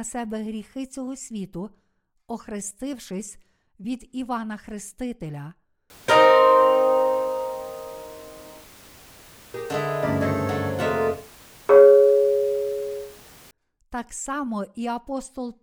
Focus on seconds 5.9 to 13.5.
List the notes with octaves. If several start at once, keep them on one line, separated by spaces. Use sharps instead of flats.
C4 D#4 A#4 C5
G4 G#4 A#4
D3 G#3 E4
D2 G2 C#3 F3 D4 A#4 D5 B5
G#2 D#3 F#4 A4 C5 C#5
D3 F#3
F1 G#3 A#3 F4 F#4 A4 E5 F#5
G#4 C#5